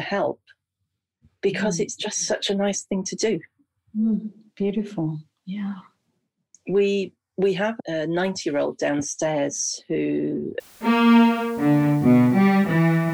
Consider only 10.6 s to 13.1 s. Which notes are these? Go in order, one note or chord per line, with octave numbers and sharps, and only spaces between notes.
A#3
D3
B2
G3
E3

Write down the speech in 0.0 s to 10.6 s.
help because mm. it's just such a nice thing to do. Mm, beautiful. Yeah. We we have a 90 year old downstairs who